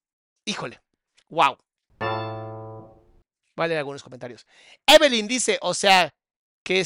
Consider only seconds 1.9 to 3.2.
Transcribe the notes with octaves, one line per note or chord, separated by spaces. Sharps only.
A2 F4 A4 A5